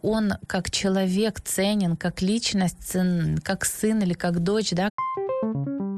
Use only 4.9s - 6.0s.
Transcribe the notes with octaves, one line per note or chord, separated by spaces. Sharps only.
C6
G4
C5
A3
C#3
C#4
G3